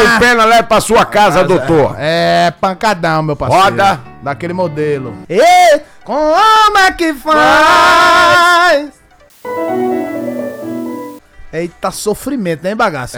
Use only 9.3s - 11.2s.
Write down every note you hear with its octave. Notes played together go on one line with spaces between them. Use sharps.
A3 B4 B5
E4 E5
B2 F#4 F#5
F#4 F#5
D4 E4 E5
E4 E5
B2 D5
D5
A3 D5
B2 E4 E5
D4 B4 B5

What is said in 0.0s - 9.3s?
com pena, leve pra sua casa, doutor. É, pancadão, meu parceiro. Roda. Daquele modelo. E como é que faz?